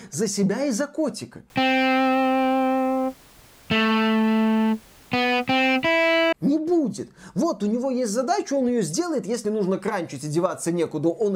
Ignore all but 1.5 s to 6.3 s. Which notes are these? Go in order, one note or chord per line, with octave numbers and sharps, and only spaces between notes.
C4
A3
B3
C4
E4